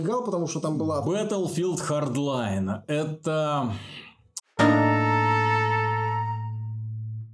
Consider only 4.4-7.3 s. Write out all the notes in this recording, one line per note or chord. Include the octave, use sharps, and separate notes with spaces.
A2 A#3 D4 D#4 A4 A#5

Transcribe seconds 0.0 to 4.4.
играл, потому что там была... Battlefield Hardline. Это...